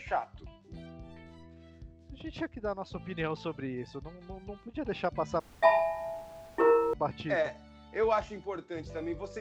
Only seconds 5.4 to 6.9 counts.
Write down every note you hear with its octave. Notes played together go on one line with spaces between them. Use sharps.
E5 G#5 A5 B5
E4 G4 A#4 C5 A#5